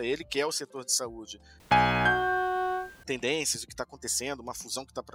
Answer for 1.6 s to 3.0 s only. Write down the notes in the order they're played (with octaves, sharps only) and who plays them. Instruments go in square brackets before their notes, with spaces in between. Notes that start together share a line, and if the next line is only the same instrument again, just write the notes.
[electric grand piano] B1 G#5
[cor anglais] F#4 [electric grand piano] G6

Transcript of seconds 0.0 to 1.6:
a ele, que é o setor de saúde.